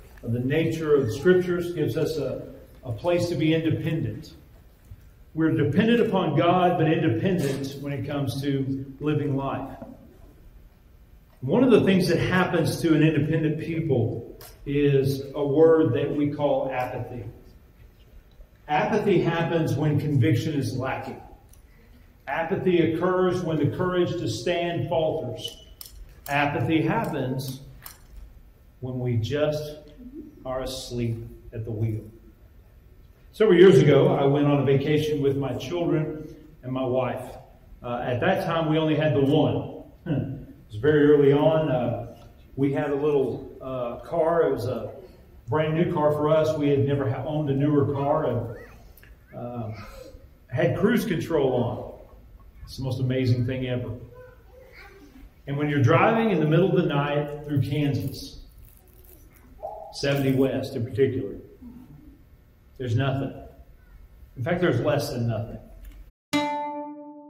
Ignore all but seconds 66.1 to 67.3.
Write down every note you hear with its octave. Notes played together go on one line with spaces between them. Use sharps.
D4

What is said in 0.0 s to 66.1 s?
the nature of the scriptures gives us a, a place to be independent. We're dependent upon God, but independent when it comes to living life. One of the things that happens to an independent people is a word that we call apathy. Apathy happens when conviction is lacking. Apathy occurs when the courage to stand falters. Apathy happens when we just are asleep at the wheel. Several years ago, I went on a vacation with my children and my wife. Uh, at that time, we only had the one. it was very early on. Uh, we had a little uh, car. It was a brand new car for us. We had never owned a newer car and uh, had cruise control on. It's the most amazing thing ever. And when you're driving in the middle of the night through Kansas, 70 West in particular, there's nothing. In fact, there's less than nothing.